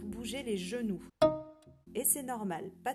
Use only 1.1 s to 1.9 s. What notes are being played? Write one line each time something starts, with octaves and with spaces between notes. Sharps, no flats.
D#4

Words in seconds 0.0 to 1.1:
bouger les genoux